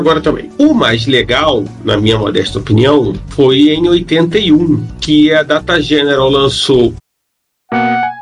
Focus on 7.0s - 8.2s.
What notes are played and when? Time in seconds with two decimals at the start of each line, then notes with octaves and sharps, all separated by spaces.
7.72 B2 A#3 F#5
8.03 G#5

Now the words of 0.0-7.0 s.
agora também. O mais legal, na minha modesta opinião, foi em 81, que a Data General lançou